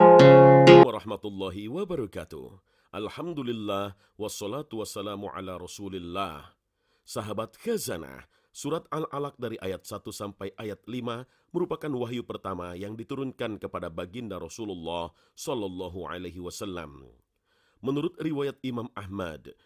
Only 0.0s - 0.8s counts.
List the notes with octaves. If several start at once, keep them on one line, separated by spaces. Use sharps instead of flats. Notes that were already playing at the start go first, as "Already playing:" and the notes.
Already playing: F3 G#3
C#3
F3 G#3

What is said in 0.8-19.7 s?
warahmatullahi wabarakatuh. Alhamdulillah wassalatu wassalamu ala Rasulillah. Sahabat Khazanah, surat Al-Alaq dari ayat 1 sampai ayat 5 merupakan wahyu pertama yang diturunkan kepada baginda Rasulullah sallallahu alaihi wasallam. Menurut riwayat Imam Ahmad